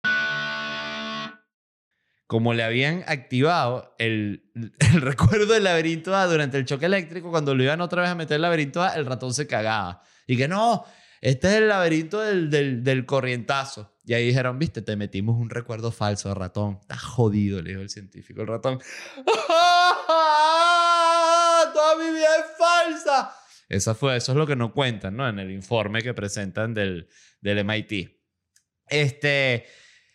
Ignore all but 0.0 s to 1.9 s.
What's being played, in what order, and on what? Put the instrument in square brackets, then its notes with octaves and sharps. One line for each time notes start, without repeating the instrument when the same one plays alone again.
[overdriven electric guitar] A3 D4 [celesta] F#6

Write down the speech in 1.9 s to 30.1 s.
como le habían activado el, el, recuerdo del laberinto A durante el choque eléctrico, cuando lo iban otra vez a meter el laberinto A, el ratón se cagaba. Y que no, este es el laberinto del, del, del corrientazo. Y ahí dijeron, viste, te metimos un recuerdo falso, ratón. Está jodido, le dijo el científico. El ratón, toda mi vida es falsa. Eso, fue, eso es lo que no cuentan, ¿no? En el informe que presentan del, del MIT. Este,